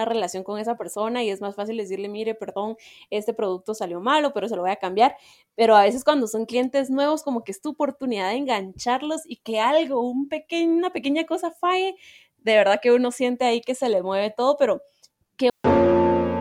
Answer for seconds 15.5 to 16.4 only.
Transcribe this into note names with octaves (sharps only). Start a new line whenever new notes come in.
F2 F3 A#3 C#4